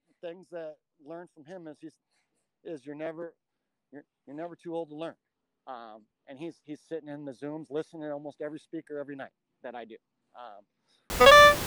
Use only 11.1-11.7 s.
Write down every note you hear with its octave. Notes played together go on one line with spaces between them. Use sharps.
B3
C#5
D5